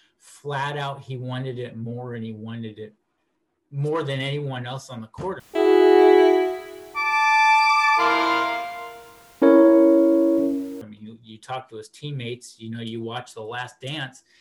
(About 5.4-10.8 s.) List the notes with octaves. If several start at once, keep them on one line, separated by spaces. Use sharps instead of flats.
E4 F#4 G#4
A5 D6
E4 A#4 F5 C6
C#4 E4 A#4 C#5